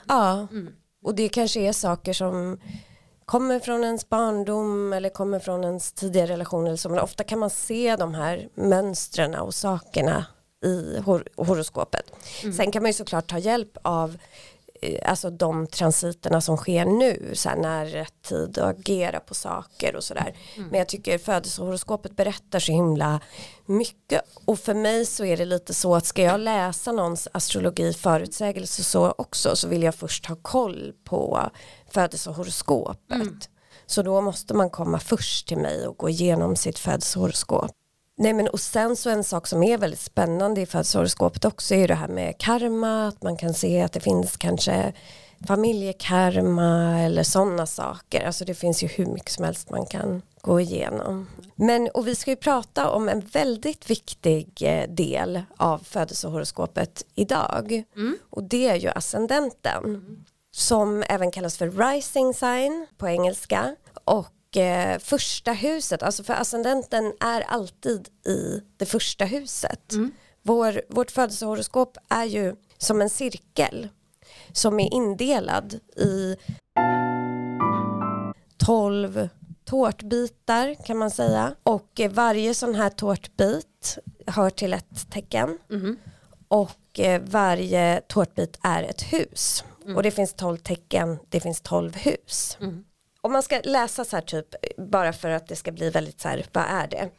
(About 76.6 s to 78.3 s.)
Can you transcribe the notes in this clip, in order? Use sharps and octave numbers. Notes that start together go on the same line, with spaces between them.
B2 B3 D4 F5 A5
A2 G3 B3 D4 B5 D6
C6 E6